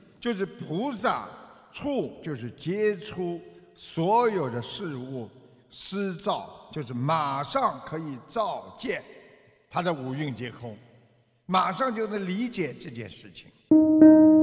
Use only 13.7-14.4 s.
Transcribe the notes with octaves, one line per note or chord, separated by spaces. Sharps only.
D#4
D#4